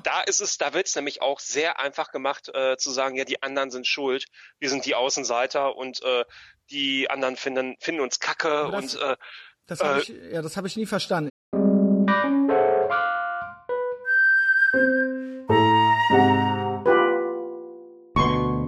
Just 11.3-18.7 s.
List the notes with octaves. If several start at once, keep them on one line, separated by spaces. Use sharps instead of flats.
G3 G#3 C4 F#4
D5 B5 D6 F#6 G6 A#6
C#4
G#4 A4 C5 C#5 E5 F#5
F5 C6 D6 F6 F#6
B4
G6
C4
A2 A4 A#5
G#2 C3 F#5
F4 G4 B4
D2 B2 C6 C#6